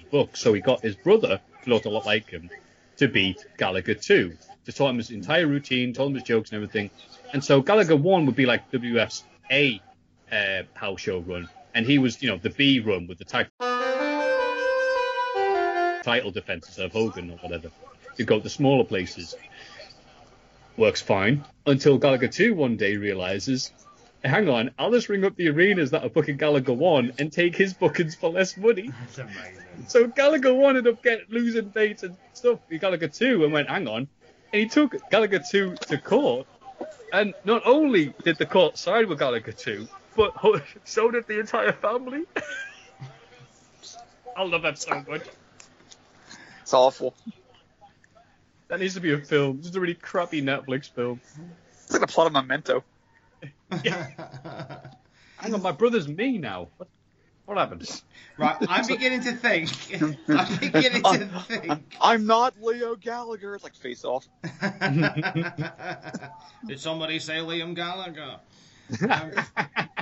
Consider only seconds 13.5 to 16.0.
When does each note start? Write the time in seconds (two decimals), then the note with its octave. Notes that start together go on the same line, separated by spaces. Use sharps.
13.61 B3
13.81 C4
13.99 D4
14.19 C5
14.38 B4
14.57 C5
14.77 C5
14.96 B4
15.16 B4
15.35 G4
15.54 F4
15.74 F4